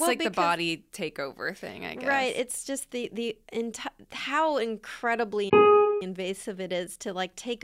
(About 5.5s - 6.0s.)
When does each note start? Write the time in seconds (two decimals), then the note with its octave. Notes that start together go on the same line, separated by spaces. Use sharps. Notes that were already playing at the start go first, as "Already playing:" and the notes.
5.53 G#4